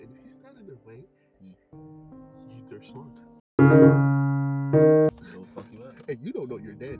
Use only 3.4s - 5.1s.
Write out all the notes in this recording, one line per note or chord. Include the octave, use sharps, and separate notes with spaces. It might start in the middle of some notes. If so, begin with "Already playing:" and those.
C#3
D#3
C#3
D#3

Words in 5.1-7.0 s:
It'll fuck you up. And you don't know you're dead.